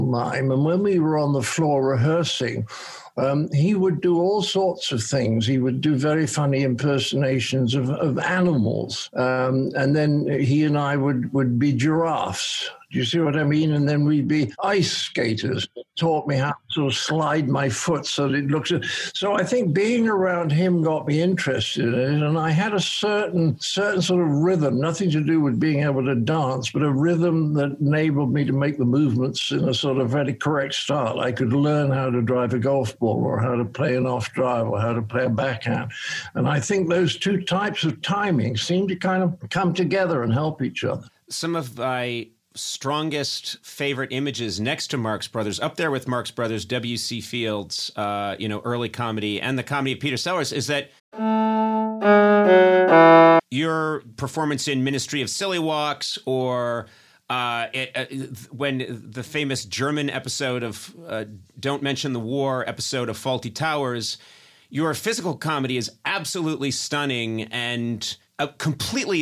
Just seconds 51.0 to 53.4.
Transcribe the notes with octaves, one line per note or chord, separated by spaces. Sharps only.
A3
G#3
F#3
E3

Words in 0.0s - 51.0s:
mime. And when we were on the floor rehearsing, um, he would do all sorts of things. He would do very funny impersonations of, of animals. Um, and then he and I would, would be giraffes. Do you see what I mean? And then we'd be ice skaters. Taught me how to slide my foot so that it looks. So I think being around him got me interested in it, and I had a certain certain sort of rhythm, nothing to do with being able to dance, but a rhythm that enabled me to make the movements in a sort of very correct style. I could learn how to drive a golf ball, or how to play an off drive, or how to play a backhand, and I think those two types of timing seem to kind of come together and help each other. Some of my strongest favorite images next to Marx Brothers, up there with Marx Brothers, W.C. Fields, uh, you know, early comedy, and the comedy of Peter Sellers, is that